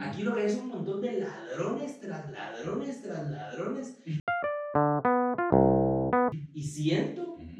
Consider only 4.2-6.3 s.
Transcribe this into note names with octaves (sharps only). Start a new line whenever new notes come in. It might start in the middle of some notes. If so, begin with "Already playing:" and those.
F5
D5
D3
B3
F4
C2
B3